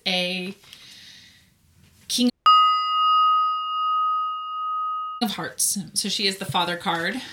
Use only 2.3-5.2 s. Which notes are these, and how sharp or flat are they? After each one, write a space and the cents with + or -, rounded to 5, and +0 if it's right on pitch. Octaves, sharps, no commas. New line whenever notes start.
D#6 +15